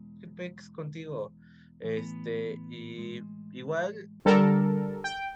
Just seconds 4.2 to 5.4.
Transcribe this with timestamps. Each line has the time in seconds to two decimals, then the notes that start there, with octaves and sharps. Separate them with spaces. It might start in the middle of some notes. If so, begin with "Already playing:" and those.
4.25 D3 G3 A4 A#4
5.04 G5